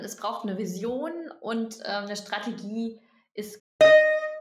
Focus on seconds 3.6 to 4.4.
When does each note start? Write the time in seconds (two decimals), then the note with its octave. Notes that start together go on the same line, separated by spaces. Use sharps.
3.81 D#5